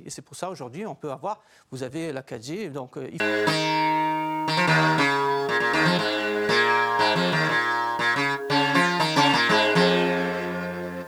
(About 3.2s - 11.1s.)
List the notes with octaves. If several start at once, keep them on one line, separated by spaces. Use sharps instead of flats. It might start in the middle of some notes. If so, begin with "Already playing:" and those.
Already playing: G#2 G#3
D#3 D#4
D#3
F3
D#2 D#3
C#3
A#2
A#2
D#2 D#3
F2 F3
G#2 G#3
A#2 A#3
G#2 G#3
F2 F3
D#2 D#3
A#2
A#2
C#3
C#3 C#4
F3 F4
D#3 D#4
C#3 C#4
A#2 A#3
G#2 G#3
F2 F3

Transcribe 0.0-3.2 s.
Et c'est pour ça aujourd'hui on peut avoir, vous avez la 4G, donc euh, il,